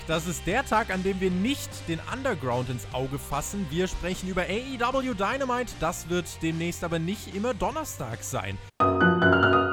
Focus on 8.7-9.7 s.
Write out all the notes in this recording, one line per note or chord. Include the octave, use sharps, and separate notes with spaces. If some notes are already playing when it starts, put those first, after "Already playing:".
F#2 D#6
F3 F#6
F#2 F#6
F6
F#2 F6
D#6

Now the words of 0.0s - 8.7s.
Das ist der Tag, an dem wir nicht den Underground ins Auge fassen. Wir sprechen über AEW Dynamite. Das wird demnächst aber nicht immer Donnerstag sein.